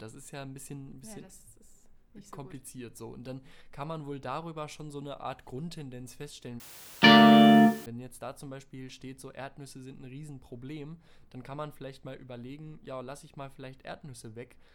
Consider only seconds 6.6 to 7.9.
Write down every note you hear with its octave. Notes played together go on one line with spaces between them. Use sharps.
D2 A#3 D5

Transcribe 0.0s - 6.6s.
Das ist ja ein bisschen, ein Ja, bisschen das so gut. kompliziert so. Und dann kann man wohl darüber schon so eine Art Grundtendenz feststellen.